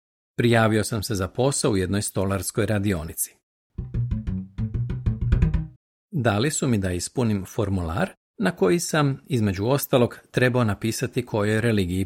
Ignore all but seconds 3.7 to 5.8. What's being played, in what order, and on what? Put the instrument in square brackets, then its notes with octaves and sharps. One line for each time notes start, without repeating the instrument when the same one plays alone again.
[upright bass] C3
A#2
A2
F#2
A2
A#2
C3
A2
A#2
C3
D#3
D#3